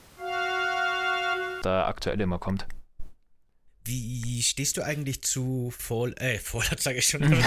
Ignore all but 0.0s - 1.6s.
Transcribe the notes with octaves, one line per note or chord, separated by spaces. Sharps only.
F#4 F5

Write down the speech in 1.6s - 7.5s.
da aktuell immer kommt. Wie stehst du eigentlich zu Fall, äh, Fallout sage ich schon.